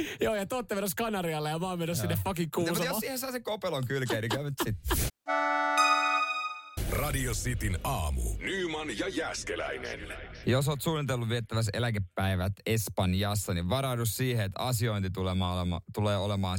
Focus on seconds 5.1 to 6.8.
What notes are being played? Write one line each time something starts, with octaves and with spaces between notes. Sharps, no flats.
D4 E5 F#5
D#6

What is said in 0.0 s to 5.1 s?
Joo, ja te ootte menossa Kanarialle ja mä oon menossa sinne fucking No, mutta jos siihen saa sen kopelon kylkeen, niin kyllä nyt sitten.